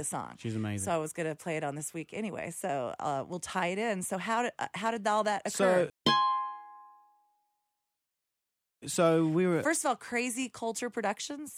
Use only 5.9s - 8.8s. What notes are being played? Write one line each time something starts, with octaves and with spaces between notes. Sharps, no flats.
G#5 C6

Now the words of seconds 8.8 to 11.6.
so so we were First of all, Crazy Culture Productions.